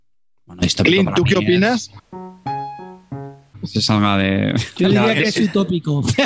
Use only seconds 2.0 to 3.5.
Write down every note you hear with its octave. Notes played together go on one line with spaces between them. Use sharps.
F#3
C#3 G#5
F#3
C#3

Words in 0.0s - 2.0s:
Bueno, distópico Clint, ¿tú qué opinas?